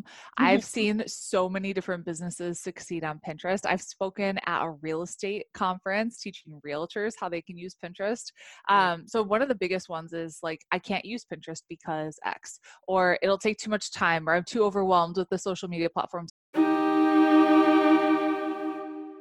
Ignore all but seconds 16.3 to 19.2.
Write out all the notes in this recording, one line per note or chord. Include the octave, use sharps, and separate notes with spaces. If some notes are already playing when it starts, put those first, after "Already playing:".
D#4 G4